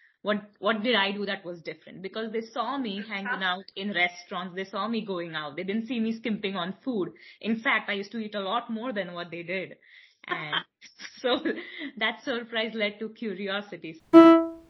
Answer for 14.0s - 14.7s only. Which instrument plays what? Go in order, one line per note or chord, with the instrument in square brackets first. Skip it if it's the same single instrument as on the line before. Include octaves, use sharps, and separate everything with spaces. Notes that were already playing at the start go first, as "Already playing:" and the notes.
[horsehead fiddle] E4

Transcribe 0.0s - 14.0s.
What what did I do that was different? Because they saw me hanging out in restaurants, they saw me going out, they didn't see me skimping on food. In fact, I used to eat a lot more than what they did. And so that surprise led to curiosity.